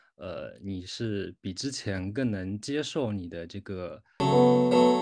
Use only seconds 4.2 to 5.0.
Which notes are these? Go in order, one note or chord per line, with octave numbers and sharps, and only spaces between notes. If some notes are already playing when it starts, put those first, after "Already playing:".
Already playing: C#3 F#3 A3
B3
B3
F#3 A3 B3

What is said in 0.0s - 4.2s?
呃，你是比之前更能接受你的这个